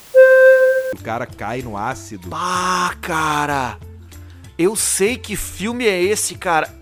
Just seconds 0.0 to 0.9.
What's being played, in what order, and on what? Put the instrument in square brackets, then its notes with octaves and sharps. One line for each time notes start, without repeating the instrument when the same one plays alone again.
[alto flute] C5